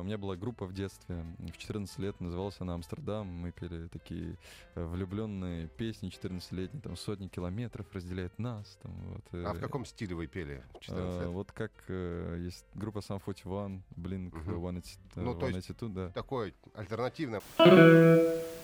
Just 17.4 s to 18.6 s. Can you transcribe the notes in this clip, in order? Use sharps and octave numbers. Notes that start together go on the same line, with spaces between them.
E4
F3
F#3
E3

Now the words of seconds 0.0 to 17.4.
меня была группа в детстве, в 14 лет, называлась она «Амстердам». Мы пели такие э, влюбленные песни 14-летние, там сотни километров разделяет нас. Там, вот, э, А в каком стиле вы пели в 14 э, лет? Вот как э, есть группа Sum 41, Blink Мгм. 182, Ну, то есть 182, да. Такой альтернативная